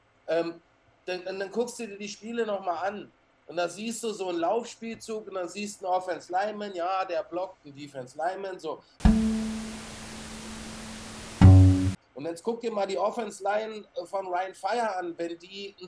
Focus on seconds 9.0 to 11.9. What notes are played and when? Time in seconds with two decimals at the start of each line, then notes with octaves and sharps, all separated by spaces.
9.05 A3
11.41 F#2